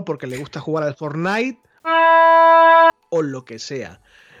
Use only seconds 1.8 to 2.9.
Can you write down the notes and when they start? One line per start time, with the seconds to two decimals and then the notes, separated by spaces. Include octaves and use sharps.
1.86 E4